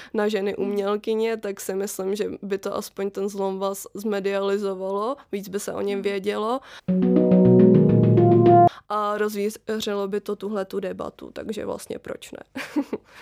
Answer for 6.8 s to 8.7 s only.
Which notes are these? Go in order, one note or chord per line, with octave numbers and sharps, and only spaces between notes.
F#3
B3
D#4
F#3
B2
G#3
D#3
A#2
A#2
F4
F4
F4